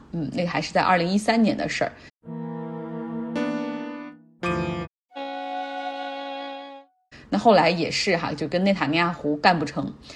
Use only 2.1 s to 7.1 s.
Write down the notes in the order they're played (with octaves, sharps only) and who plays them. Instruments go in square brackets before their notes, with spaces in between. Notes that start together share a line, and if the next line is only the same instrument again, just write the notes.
[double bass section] E3 A#3
[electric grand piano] B3 D4
[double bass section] D2 G2 E3 [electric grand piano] F3 D6 D#7
[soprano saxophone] C#4 [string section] F#5